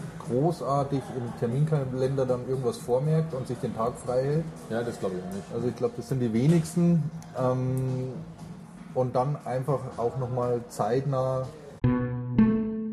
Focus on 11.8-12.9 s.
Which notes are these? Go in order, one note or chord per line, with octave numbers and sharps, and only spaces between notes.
B2
A3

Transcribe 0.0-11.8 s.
großartig im Terminkalender dann irgendwas vormerkt und sich den Tag frei hält. Ja, das glaube ich auch nicht. Also ich glaube, das sind die wenigsten. Ähm, und dann einfach auch nochmal zeitnah